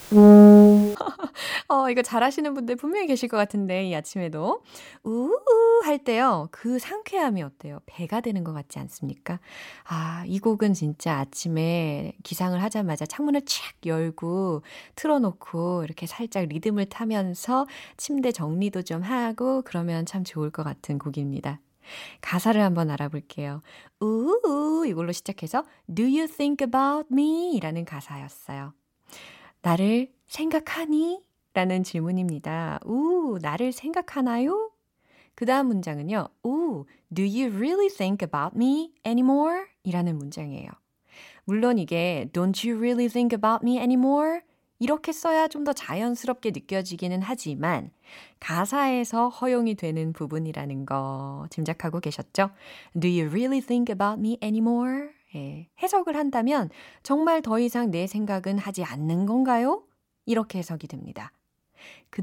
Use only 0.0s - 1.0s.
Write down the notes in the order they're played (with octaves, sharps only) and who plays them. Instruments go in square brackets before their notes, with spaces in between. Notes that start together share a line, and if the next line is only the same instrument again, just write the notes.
[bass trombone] G#3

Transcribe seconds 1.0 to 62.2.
어, 이거 잘하시는 분들 분명히 계실 것 같은데, 이 아침에도. 우우, 할 때요, 그 상쾌함이 어때요? 배가 되는 것 같지 않습니까? 아, 이 곡은 진짜 아침에 기상을 하자마자 창문을 착 열고, 틀어놓고, 이렇게 살짝 리듬을 타면서 침대 정리도 좀 하고, 그러면 참 좋을 것 같은 곡입니다. 가사를 한번 알아볼게요. 우우 이걸로 시작해서 Do you think about me? 라는 가사였어요. 나를 생각하니? 라는 질문입니다. 우, 나를 생각하나요? 그 다음 문장은요. 우, do you really think about me anymore? 이라는 문장이에요. 물론 이게 don't you really think about me anymore? 이렇게 써야 좀더 자연스럽게 느껴지기는 하지만 가사에서 허용이 되는 부분이라는 거 짐작하고 계셨죠? Do you really think about me anymore? 예, 해석을 한다면 정말 더 이상 내 생각은 하지 않는 건가요? 이렇게 해석이 됩니다. 그